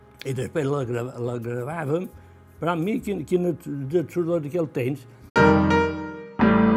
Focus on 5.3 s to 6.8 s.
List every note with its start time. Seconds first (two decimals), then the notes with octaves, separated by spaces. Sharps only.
5.36 F2 C3 D#3 G3 A#4
5.70 A#4
6.39 A1 A2 G3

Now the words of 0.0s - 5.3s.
i després la, gra la gravàvem, però a mi, quin, quin absurd d'aquell temps,